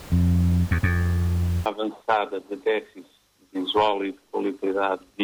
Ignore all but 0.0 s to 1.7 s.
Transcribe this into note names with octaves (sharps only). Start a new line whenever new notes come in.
F2
E2
F2